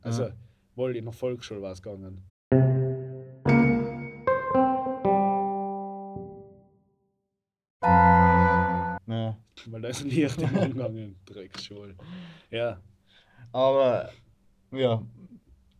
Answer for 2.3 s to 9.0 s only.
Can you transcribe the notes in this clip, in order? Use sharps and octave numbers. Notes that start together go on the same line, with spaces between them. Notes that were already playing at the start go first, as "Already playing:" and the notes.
C3
C#2 A#3 C#7
C5
C4
G3
F2 B4 F5 A5 A#5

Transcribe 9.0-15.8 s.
Ja. Weil da ist Licht im Umgegangen. Drecksschule. Ja, Aber ja.